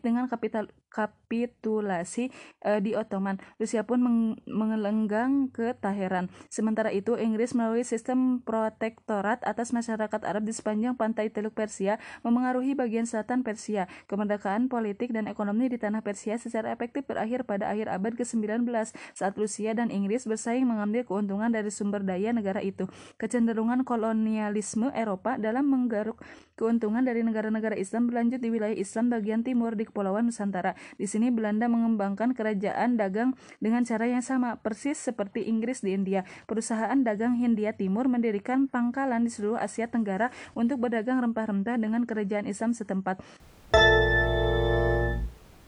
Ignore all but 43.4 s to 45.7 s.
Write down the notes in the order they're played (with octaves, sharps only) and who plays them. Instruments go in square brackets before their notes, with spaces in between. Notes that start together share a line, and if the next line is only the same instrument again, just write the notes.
[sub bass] A1 [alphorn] A#2 [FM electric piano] A4 [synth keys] E5 A6